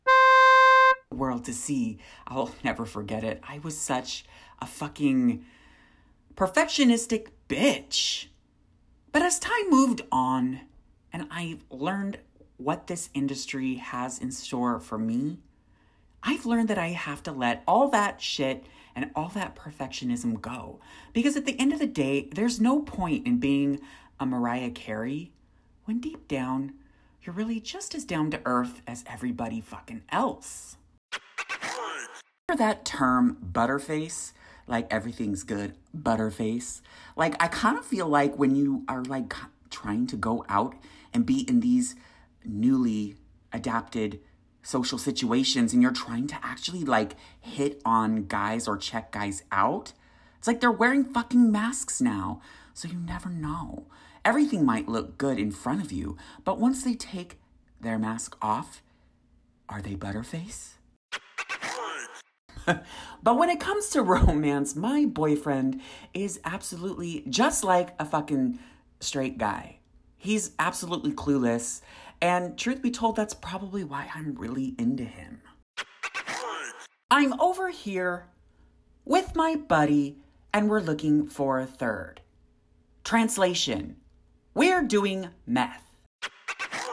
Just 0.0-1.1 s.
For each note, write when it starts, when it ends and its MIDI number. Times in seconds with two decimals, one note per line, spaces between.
0.07 0.91 72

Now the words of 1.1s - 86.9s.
world to see. I'll never forget it. I was such a fucking perfectionistic bitch. But as time moved on and I learned what this industry has in store for me, I've learned that I have to let all that shit and all that perfectionism go. Because at the end of the day, there's no point in being a Mariah Carey when deep down, you're really just as down to earth as everybody fucking else. For that term, butterface, like everything's good, butterface, like I kind of feel like when you are like trying to go out and be in these newly adapted social situations and you're trying to actually like hit on guys or check guys out, it's like they're wearing fucking masks now. So you never know. Everything might look good in front of you, but once they take their mask off, are they Butterface? but when it comes to romance, my boyfriend is absolutely just like a fucking straight guy. He's absolutely clueless. And truth be told, that's probably why I'm really into him. I'm over here with my buddy, and we're looking for a third. Translation We're doing meth.